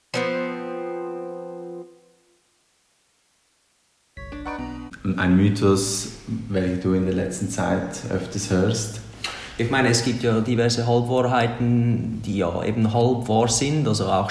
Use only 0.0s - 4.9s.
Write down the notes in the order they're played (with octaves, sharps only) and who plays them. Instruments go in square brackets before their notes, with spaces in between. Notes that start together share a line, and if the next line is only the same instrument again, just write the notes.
[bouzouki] F3 B3 C4
[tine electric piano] G1 C2 B6 [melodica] C#5
[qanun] D4
[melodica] D#4 B4 D5 [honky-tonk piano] F#5 C#6 D7
[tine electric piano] B1 [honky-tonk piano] B2 [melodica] A#5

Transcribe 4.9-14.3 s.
ein Mythos, welchen du in der letzten Zeit öfters hörst? Ich meine, es gibt ja diverse Halbwahrheiten, die ja eben halb wahr sind, also auch